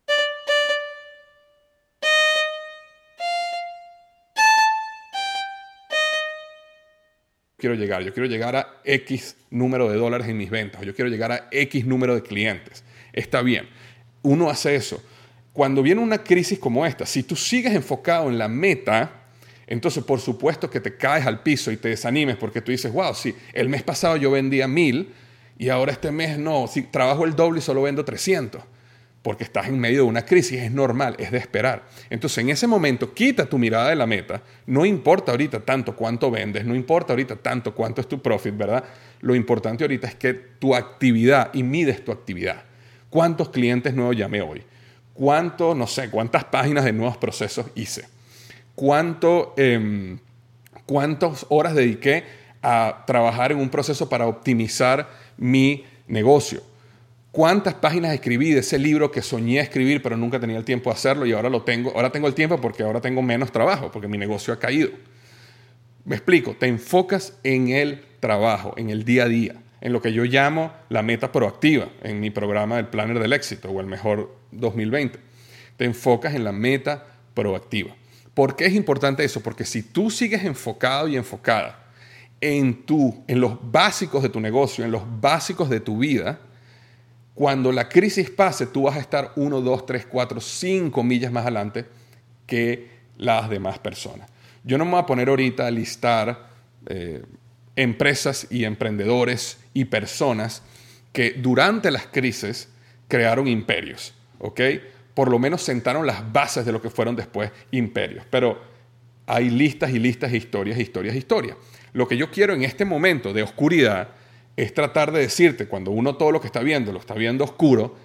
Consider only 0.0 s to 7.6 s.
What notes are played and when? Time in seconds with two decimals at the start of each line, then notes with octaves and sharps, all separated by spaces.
0.09 D5
0.48 D5
2.03 D#5
3.20 F5
4.37 A5
5.14 G5
5.92 D#5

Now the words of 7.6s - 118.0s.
quiero llegar, yo quiero llegar a X número de dólares en mis ventas, yo quiero llegar a X número de clientes. Está bien, uno hace eso. Cuando viene una crisis como esta, si tú sigues enfocado en la meta, entonces por supuesto que te caes al piso y te desanimes porque tú dices, wow, sí, el mes pasado yo vendía mil y ahora este mes no, si trabajo el doble y solo vendo 300 porque estás en medio de una crisis, es normal, es de esperar. Entonces, en ese momento, quita tu mirada de la meta. No importa ahorita tanto cuánto vendes, no importa ahorita tanto cuánto es tu profit, ¿verdad? Lo importante ahorita es que tu actividad, y mides tu actividad. ¿Cuántos clientes nuevos llamé hoy? ¿Cuánto, no sé, cuántas páginas de nuevos procesos hice? ¿Cuánto, em, ¿Cuántas horas dediqué a trabajar en un proceso para optimizar mi negocio? cuántas páginas escribí de ese libro que soñé escribir, pero nunca tenía el tiempo de hacerlo y ahora lo tengo. Ahora tengo el tiempo porque ahora tengo menos trabajo, porque mi negocio ha caído. Me explico, te enfocas en el trabajo, en el día a día, en lo que yo llamo la meta proactiva en mi programa del Planner del Éxito o el Mejor 2020. Te enfocas en la meta proactiva. ¿Por qué es importante eso? Porque si tú sigues enfocado y enfocada en, tu, en los básicos de tu negocio, en los básicos de tu vida, cuando la crisis pase, tú vas a estar 1, 2, 3, 4, 5 millas más adelante que las demás personas. Yo no me voy a poner ahorita a listar eh, empresas y emprendedores y personas que durante las crisis crearon imperios, ¿ok? Por lo menos sentaron las bases de lo que fueron después imperios. Pero hay listas y listas de historias, historias, historias. Lo que yo quiero en este momento de oscuridad es tratar de decirte, cuando uno todo lo que está viendo lo está viendo oscuro,